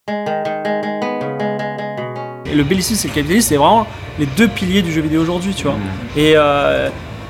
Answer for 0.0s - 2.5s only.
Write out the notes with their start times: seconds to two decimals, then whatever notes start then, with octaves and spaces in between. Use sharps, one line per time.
0.08 G#3
0.26 D#3
0.45 D#3
0.65 G#3
0.83 G#3
1.02 B3
1.21 C#3
1.40 G#3
1.59 G#3
1.78 G#3
1.97 B2
2.16 C#4